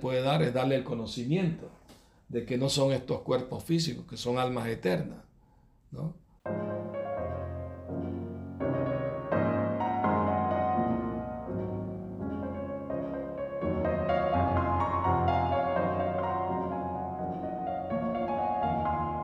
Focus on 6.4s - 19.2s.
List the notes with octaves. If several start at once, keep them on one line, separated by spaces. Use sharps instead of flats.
G#2 F3 G#3 C5 D#5
C5
C#5
F5
F1 F2 C3 C5 D#5
F#2 C#3 F3 A#3
C#2 C3 D#3 C#5
D#5
C#5
G#2 F3 A#3 C#4 C5 D#5
F#5 A#5
F#2 D#3 G#3 C4 G#5 C6
D#5 F#5
D#5 F#5
C2 A#2 F3
G#1 G#2 F#3 C4
F2 C#3 G#3 C#4
C5
C#5
C#2 C#3 F3 C5 D#5
C5
C#5
F1 D#2 D#3 F#3 C#5
C5 D#5
C#5 F5
F#1 F2 C3 F5 G#5
G#5 C6
A#5 C#6
F1 F2 C3 F3 F#5 A#5
F5 G#5
C#5 F5
F#2 D#3 F#3 C5 D#5
C#5 F5
C6
F#5 A#5
F1 F2 C#3 F#3
F5 G#5
D#5 F#5
F#1 F#2 F3 D#5 F#5
D#5 F#5
F#5
C#5 F5
A#1 A#2 F3 C#5
C#5 F5
G#5
D#5 F#5
F1 D#2 D#3 F5 G#5
G#5 C6